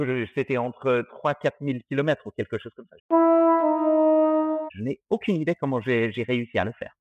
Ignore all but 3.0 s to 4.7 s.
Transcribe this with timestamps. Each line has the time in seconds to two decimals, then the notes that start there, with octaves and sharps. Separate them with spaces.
3.12 E4
3.63 D#4